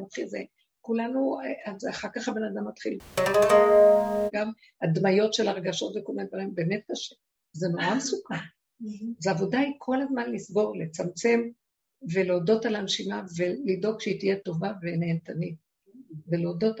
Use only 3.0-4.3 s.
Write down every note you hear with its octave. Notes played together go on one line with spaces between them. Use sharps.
F#3
G3
G#3
A3
G#3 A#3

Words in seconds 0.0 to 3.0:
מתחיל זה. כולנו, אז אחר כך הבן אדם מתחיל